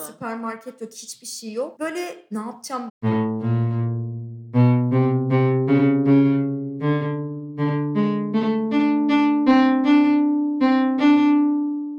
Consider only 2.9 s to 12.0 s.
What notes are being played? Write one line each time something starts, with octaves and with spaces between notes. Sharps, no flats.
A2
A#2
B2
C3
C3
C#3
C#3
D3
D3
G#3
A3
D4
D4
C4
D4
C4
D4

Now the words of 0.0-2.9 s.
Süpermarket yok, hiçbir şey yok. Böyle ne yapacağım